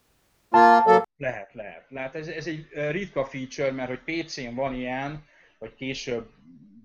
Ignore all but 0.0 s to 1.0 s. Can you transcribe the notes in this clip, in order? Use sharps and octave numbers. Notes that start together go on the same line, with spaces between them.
A#3 F4 A5
F#3 A#3 A4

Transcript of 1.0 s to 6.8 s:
Lehet, lehet. lehet ez, ez egy ritka feature, mert hogy PC-n van ilyen, vagy később